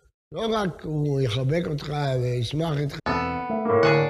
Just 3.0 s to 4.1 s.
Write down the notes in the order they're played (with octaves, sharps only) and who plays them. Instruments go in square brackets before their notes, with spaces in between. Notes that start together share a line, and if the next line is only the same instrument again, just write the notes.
[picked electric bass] E1 E2 C4 [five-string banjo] B3 A4
[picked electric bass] A3
[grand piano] A2 A#3
[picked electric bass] D3 [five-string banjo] D4 G#4 F#5